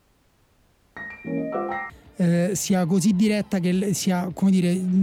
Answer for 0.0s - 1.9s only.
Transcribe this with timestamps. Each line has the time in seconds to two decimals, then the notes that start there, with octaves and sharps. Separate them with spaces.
0.97 A#6
1.10 D7
1.24 E3 A#3 C#4
1.37 D#5
1.52 F4 C5 F5 F#5 D6 E6
1.69 G5 A#5 E6 A#6 C7